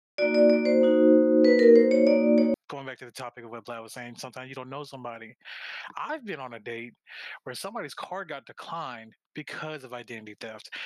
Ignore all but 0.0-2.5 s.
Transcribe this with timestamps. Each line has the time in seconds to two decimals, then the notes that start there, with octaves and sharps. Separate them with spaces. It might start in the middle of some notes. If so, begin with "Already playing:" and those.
0.18 A#3 D#4 F#4 D5
0.35 D5
0.50 D5
0.65 C5
0.81 A#3 D#4 F#4
1.44 A#3 D#4 F#4 B4
1.59 A#4
1.76 C5
1.91 C#5
2.07 A#3 D#4 F#4 D5
2.38 C#5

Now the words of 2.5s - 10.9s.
Going back to the topic of what Vlad was saying, sometimes you don't know somebody. I've been on a date where somebody's card got declined because of identity theft.